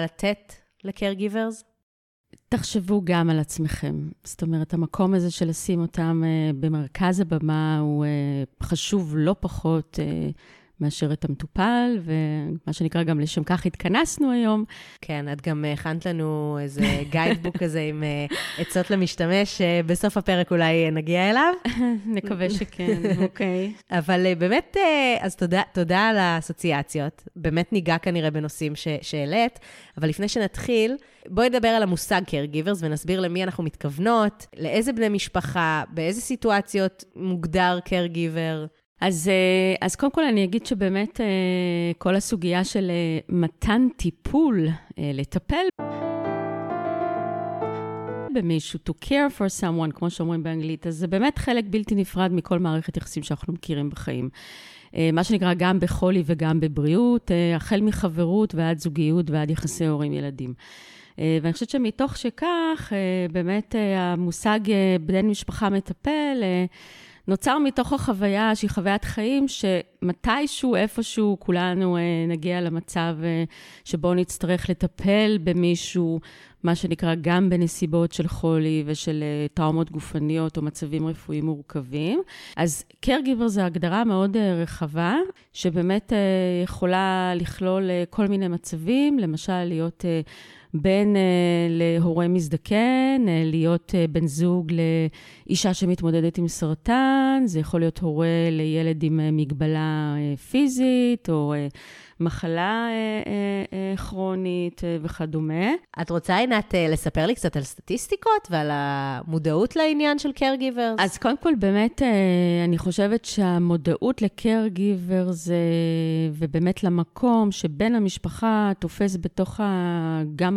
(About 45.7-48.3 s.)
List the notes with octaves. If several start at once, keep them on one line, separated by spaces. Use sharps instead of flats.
A2 E3 D4
E4
A2 E3 G4
A2 E3 F4
E4
F4
A2 E3
A2 E3 A4
A2 E3 B4